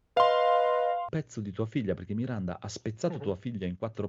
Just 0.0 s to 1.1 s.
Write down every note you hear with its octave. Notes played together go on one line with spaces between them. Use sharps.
B4 D#5 F5 C6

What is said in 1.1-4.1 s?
pezzo di tua figlia, perché Miranda ha spezzato tua figlia in quattro